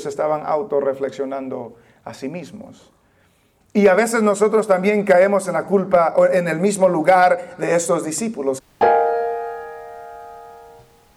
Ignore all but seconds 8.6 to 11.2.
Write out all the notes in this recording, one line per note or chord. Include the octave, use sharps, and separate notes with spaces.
A#4 D#5 F5 G5 G#5